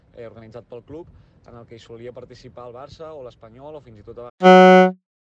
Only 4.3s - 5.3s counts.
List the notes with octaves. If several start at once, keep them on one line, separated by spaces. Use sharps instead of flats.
F#3